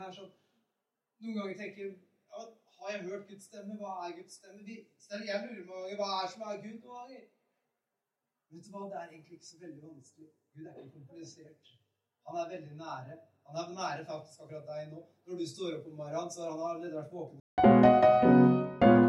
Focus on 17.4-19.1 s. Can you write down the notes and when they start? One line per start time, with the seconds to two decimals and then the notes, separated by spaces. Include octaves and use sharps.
17.58 F#5
17.64 B2 G#3 B3 C#5 F5
17.83 D#5 F#5
18.02 D#5 F#5
18.22 C#3 F#3 B3
18.81 A#2 G#3 B3 C#5 F5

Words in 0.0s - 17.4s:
her som noen ganger tenker ja, Har jeg hørt Guds stemme? Hva er Guds stemme? Jeg lurer mange ganger hva er som er Gud noen ganger. Vet du hva? Det er egentlig ikke så veldig vanskelig. Gud er ikke komplisert. Han er veldig nære. Han er nære faktisk akkurat deg nå. Når du står opp om morgenen, så har han allerede vært våken